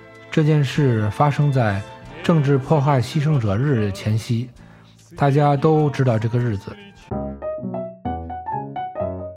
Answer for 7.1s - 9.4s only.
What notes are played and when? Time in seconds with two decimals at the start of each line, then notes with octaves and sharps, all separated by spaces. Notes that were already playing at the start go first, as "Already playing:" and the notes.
7.11 C#2 D#5
7.42 D#5
7.58 B2 F#3
7.74 E5
8.05 E2 F#5
8.30 F#5
8.46 A5
8.52 C#3 G#3 G#5
8.76 F#5
8.95 D#5
9.00 F#2 E5
9.19 D#5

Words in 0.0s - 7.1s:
这件事发生在政治迫害牺牲者日前夕。大家都知道这个日子，